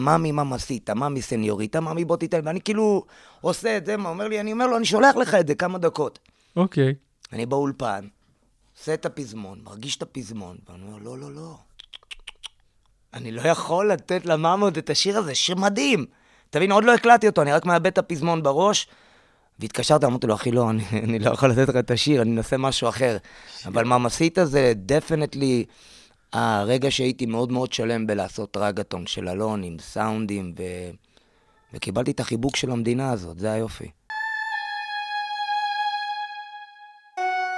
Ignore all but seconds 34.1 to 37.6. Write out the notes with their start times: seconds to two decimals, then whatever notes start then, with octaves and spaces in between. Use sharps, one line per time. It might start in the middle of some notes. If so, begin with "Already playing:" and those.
Already playing: A5
34.52 G#5
37.18 F#5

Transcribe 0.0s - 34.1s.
ממי ממסיתה, ממי סניוריטה, ממי בוא תיתן. ואני כאילו עושה את זה, מה אומר לי, אני אומר לו, אני שולח לך את זה כמה דקות. אוקיי. אני באולפן, עושה את הפזמון, מרגיש את הפזמון, ואני אומר, לא, לא, לא. אני לא יכול לתת לממות את השיר הזה, שיר מדהים. תבין, עוד לא הקלטתי אותו, אני רק מאבד את הפזמון בראש. והתקשרתי, אמרתי לו, אחי, לא, אני, אני לא יכול לתת לך את השיר, אני אנסה משהו אחר. אבל ממסיתה זה דפנטלי הרגע שהייתי מאוד מאוד שלם בלעשות רגטון של אלון עם סאונדים, ו... וקיבלתי את החיבוק של המדינה הזאת, זה היופי.